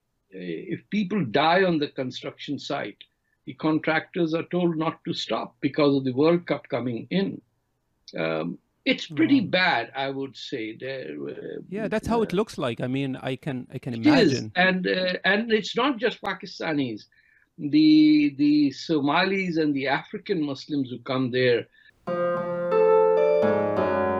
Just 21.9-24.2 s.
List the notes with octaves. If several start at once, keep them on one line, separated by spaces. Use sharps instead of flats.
F3
F3
A4
D5
G#2
F#2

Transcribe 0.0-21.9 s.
eh, if people die on the construction site, the contractors are told not to stop because of the World Cup coming in. Um, it's pretty Wow. bad, I would say. There, uh, Yeah, that's how it looks like. I mean, I can I can imagine. and uh, and it's not just Pakistanis. The the Somalis and the African Muslims who come there